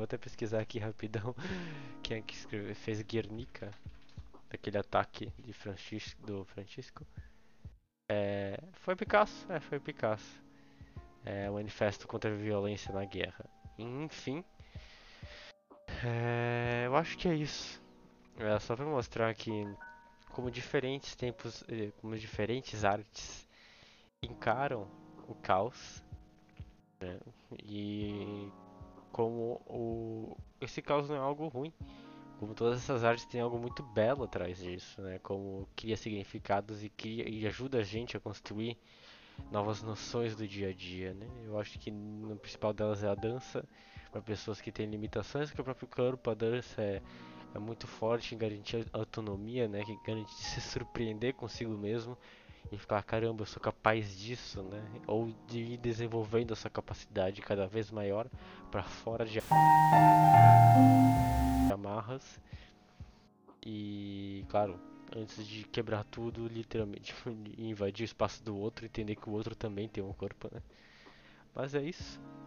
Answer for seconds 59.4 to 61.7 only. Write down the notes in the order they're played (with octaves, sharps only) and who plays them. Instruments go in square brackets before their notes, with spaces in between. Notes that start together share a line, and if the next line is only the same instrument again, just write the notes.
[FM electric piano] D#3 [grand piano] G5 A#5
[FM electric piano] D#3 [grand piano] F5 A5
[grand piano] G5
[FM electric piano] A#2 [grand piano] F5 A5
[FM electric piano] C4
C2